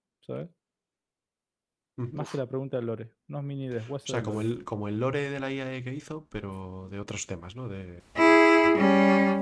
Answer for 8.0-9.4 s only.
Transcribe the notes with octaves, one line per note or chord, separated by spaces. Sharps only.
E4 G#4
G3 C#4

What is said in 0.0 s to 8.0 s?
¿sabes? Más que la pregunta del lore, unos mini O desguaces. sea, como el, como el lore de la IAE que hizo, pero de otros temas, ¿no? De...